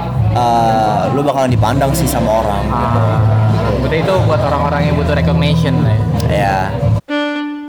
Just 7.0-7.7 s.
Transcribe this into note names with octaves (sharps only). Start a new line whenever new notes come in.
D4